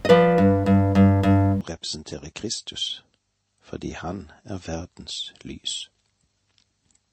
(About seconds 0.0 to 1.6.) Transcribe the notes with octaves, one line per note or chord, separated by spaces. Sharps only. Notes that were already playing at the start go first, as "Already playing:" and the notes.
D#5
F3 B4 D5
G2
G2
G2
G2